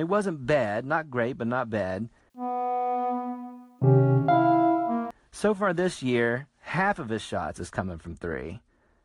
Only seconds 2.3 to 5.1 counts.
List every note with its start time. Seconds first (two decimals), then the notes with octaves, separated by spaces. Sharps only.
2.37 B3
3.82 C3 D#3 C#4 G4
4.28 E4 F5
4.88 A#3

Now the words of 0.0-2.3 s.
It wasn't bad. Not great, but not bad.